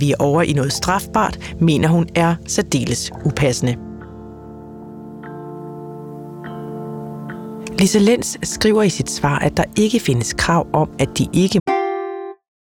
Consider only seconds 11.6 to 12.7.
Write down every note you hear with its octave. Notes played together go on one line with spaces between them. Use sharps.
F4 G4